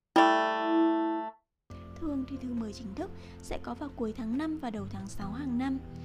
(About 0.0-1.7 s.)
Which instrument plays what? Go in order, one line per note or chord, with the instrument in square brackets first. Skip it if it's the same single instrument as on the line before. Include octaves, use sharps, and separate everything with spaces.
[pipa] G3 A3 [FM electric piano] E4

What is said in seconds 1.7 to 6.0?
Thường thì thư mời chính thức sẽ có vào cuối tháng 5 và đầu tháng 6 hàng năm.